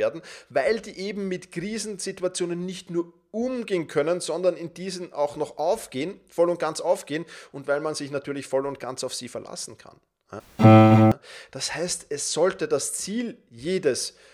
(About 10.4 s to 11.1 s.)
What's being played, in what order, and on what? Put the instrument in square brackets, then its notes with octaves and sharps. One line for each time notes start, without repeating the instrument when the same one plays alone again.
[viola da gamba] A2